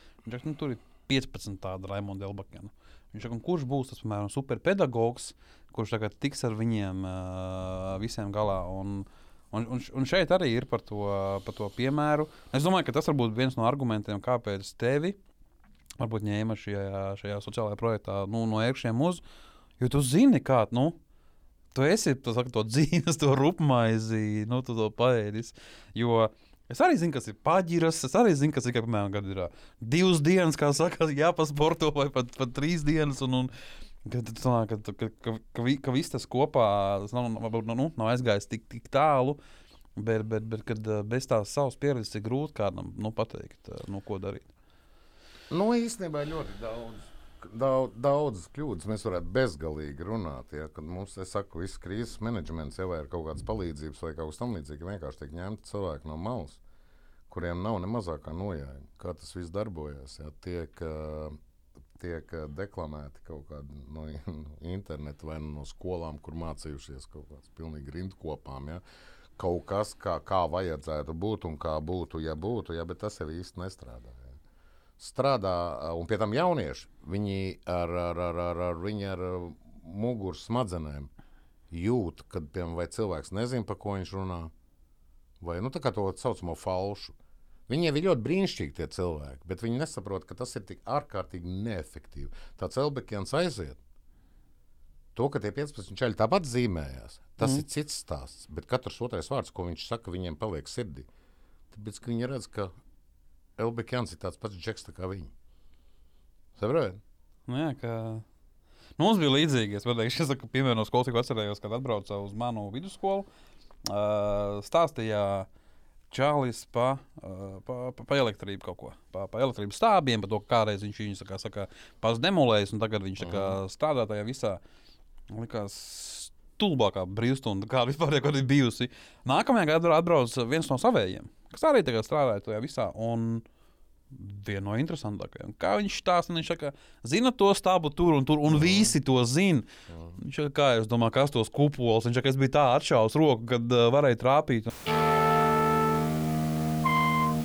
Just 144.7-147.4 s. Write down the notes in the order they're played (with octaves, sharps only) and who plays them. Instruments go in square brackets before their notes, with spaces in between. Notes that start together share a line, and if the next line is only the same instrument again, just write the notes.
[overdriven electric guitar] D#2 [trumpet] A4
[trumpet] C6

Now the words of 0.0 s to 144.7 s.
Viņš saka, nu, tur ir 15 tādu Raimonda Elbekena. Viņš saka, kurš būs tas, piemēram, superpedagogs, kurš tagad tiks ar viņiem uh, visiem galā. Un, Un, un, un šeit arī ir par to, par to piemēru. Es domāju, ka tas var būt viens no argumentiem, kāpēc tevi varbūt ņēma šajā, šajā sociālajā projektā nu, no iekšiem uz. Jo tu zini, kā nu, tu esi tu saki, to dzīves, to rupmaizi, nu, tu to paēdis. Jo es arī zinu, kas ir paģiras, es arī zinu, kas ir, piemēram, kad ir divas dienas, kā saka, jāpasporto vai pat, pat trīs dienas. Un, un, Kad, ka, ka, ka, ka, ka, ka viss tas kopā tas nav, varbūt, nu, nav aizgājis tik, tik tālu, bet, bet, bet kad bez tās savas pieredzes ir grūti kādam nu, pateikt, nu, ko darīt. Nu, īstenībā ļoti daudz. Daudz, daudz kļūdas mēs varētu bezgalīgi runāt. Ja, kad mums, es saku, viss krīzes menedžments jau ir kaut kādas palīdzības vai kaut kas tamlīdzīgs, vienkārši tiek ņemti cilvēki no malas, kuriem nav ne mazākā nojāja, kā tas viss darbojas. Ja, tiek, tiek deklamēti kaut kādi no interneta vai no skolām, kur mācījušies kaut kādas pilnīgi rindkopām. Ja. Kaut kas, kā, kā vajadzētu būt un kā būtu, ja būtu, ja, bet tas jau īsti nestrādā strādā, un pie tam jaunieši, viņi ar, ar, ar, ar, ar, viņi ar muguras smadzenēm jūt, kad piemēram, cilvēks nezina, par ko viņš runā, vai nu, tā to saucamo falšu. Viņiem ir ļoti brīnišķīgi tie cilvēki, bet viņi nesaprot, ka tas ir tik ārkārtīgi neefektīvi. Tāds Elbekians aiziet. To, ka tie 15 čaļi tāpat zīmējās, tas mm. ir cits stāsts. Bet katrs otrais vārds, ko viņš saka, viņiem paliek sirdī. Tāpēc, viņi redz, ka Elbekjans ir tāds pats džeks kā viņi. Saprotiet? Nu, jā, ka... nu, mums bija līdzīgi. Es teikšu, ka, piemēram, no skolas atcerējos, kad atbraucu uz manu vidusskolu. Uh, stāstīja, čālis pa, uh, pa, pa, pa elektrību kaut ko. Pa, pa elektrības stābiem, pa to kādreiz viņš viņus kā, saka, demolējis, un tagad viņš kā, strādā tajā visā. Likās stulbākā brīvstunda, kāda vispār ir bijusi. Nākamajā gadā atbrauc viens no savējiem, kas arī strādāja tajā visā. Un, viena no interesantākajām. Kā viņš stāsta, viņš saka, zina to stāvu tur un tur, un visi to zina. Viņš saka, kā es domāju, kas tos kupols. Viņš saka, es biju tā atšaus roku, kad uh, varēja trāpīt.